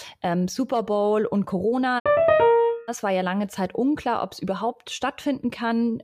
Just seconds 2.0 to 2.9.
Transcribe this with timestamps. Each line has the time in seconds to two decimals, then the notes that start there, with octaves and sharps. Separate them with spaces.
2.06 D5
2.17 E5
2.28 D#5
2.40 A#4